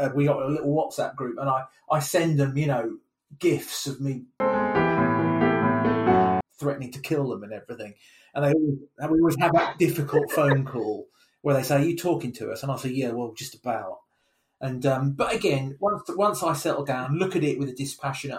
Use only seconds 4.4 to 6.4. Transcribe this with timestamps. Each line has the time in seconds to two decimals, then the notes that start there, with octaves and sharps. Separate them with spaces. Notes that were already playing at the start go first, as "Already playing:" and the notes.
Already playing: G#3 C4 A4
4.53 G#3
4.75 E3 G4
4.97 A2
5.19 E3
5.41 A3 G4
5.62 A2
5.85 A3
6.06 F#2 F#4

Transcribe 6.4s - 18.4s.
threatening to kill them and everything. And they always, and we always have that difficult phone call where they say, "Are you talking to us?" And I say, "Yeah, well, just about." And um, but again, once once I settle down, look at it with a dispassionate